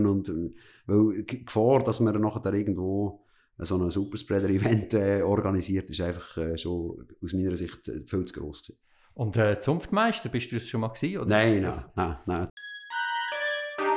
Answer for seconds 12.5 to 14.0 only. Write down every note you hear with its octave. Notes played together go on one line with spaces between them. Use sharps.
G#6
A#5 B5 F#6 G6
D5 G#6
D4 D#4 G4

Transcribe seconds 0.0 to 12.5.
und, äh, weil die Gefahr, dass man nachher irgendwo so ein Superspreader-Event äh, organisiert, ist einfach äh, schon aus meiner Sicht äh, viel zu gross gewesen. Und äh, Zunftmeister, bist du das schon mal gewesen? Oder? Nein, nein, nein, nein.